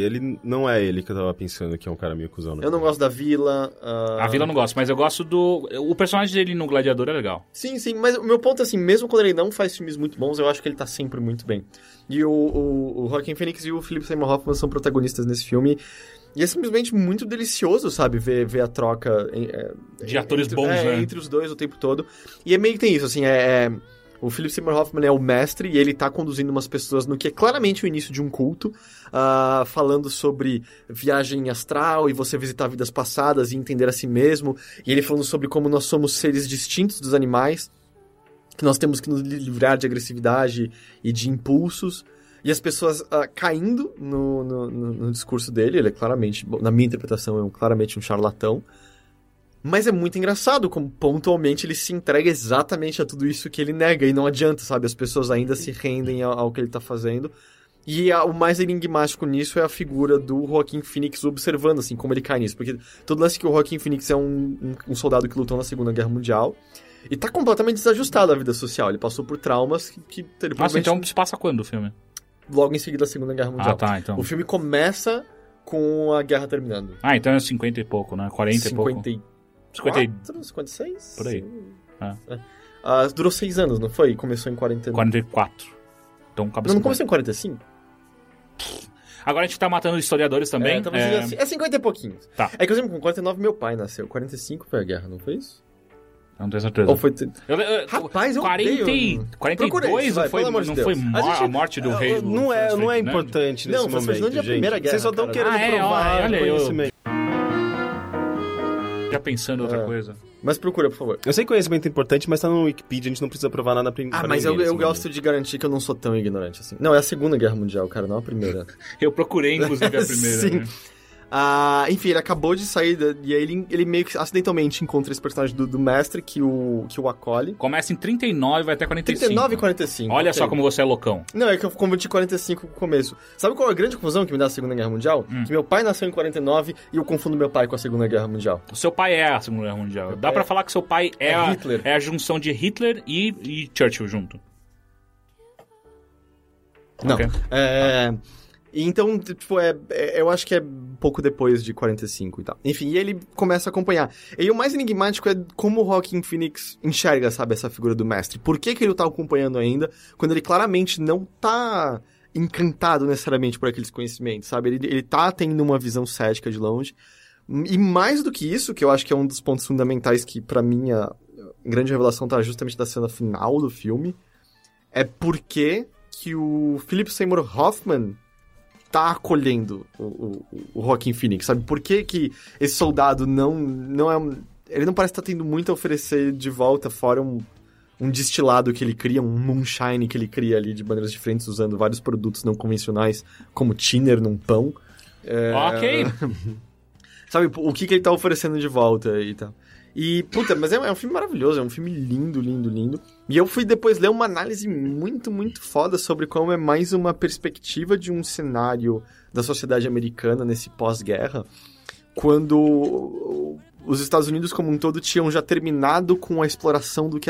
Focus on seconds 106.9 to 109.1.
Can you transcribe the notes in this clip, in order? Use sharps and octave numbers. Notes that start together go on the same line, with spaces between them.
A#2 D#4
F3 B3
A#2 F4
F3 B3
F#2
F3 B3 D#4 A#4
F#2 G#4
F3 B3 D#4 A#4
G#2 G#4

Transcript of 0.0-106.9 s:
Ele não é ele que eu tava pensando que é um cara meio cuzão. Eu não gosto da Vila. ah, A Vila eu não gosto, mas eu gosto do... O personagem dele no Gladiador é legal. Sim, sim, mas o meu ponto é assim, mesmo quando ele não faz filmes muito bons, eu acho que ele tá sempre muito bem. E o, o, o Joaquin Phoenix e o Philip Seymour Hoffman são protagonistas nesse filme. E é simplesmente muito delicioso, sabe, ver, ver a troca em- é, De atores entre, bons, é, né? entre os dois o tempo todo. E é meio que tem isso, assim, é... é- o Philip Seymour Hoffman é o mestre e ele tá conduzindo umas pessoas no que é claramente o início de um culto, ah, falando sobre viagem astral e você visitar vidas passadas e entender a si mesmo. E ele falando sobre como nós somos seres distintos dos animais, que nós temos que nos li- livrar de agressividade e de impulsos. E as pessoas ah, caindo no, no, no- no discurso dele, ele é claramente, na minha interpretação, é um, claramente um charlatão. Mas é muito engraçado como pontualmente ele se entrega exatamente a tudo isso que ele nega. E não adianta, sabe? As pessoas ainda se rendem ao, ao que ele tá fazendo. E a- o mais enigmático nisso é a figura do Joaquim Phoenix observando, assim, como ele cai nisso. Porque todo lance que o Joaquim Phoenix é um, um, um soldado que lutou na Segunda Guerra Mundial. E tá completamente desajustado à vida social. Ele passou por traumas que, que ele Nossa, então se passa quando o filme? logo em seguida da Segunda Guerra Mundial. Ah, tá, então. O filme começa com a guerra terminando. Ah, então é 50 e pouco, né? 40 e pouco. 54, 50 e... 56? Por aí. É. Ah, durou seis anos, não foi? Começou em 49. 44. Então cabe Não, não 50. começou em 45? Agora a gente tá matando historiadores também. É, talvez é, é 50 e pouquinhos. Tá. É que eu lembro com 49 meu pai nasceu. 45 foi a guerra, não foi isso? Não tenho certeza. Ou foi... Eu- eu- Rapaz, eu 40, odeio. e- 42 Procura isso, vai, não foi, pelo amor de não Deus. foi A mo- a, gente- morte do Ah, rei. do não é, não é Ferdinand? importante Não, nesse Ferdinand momento, é a gente. Primeira Guerra, Vocês só estão cara. querendo Ah, é, provar olha, eu conhecimento.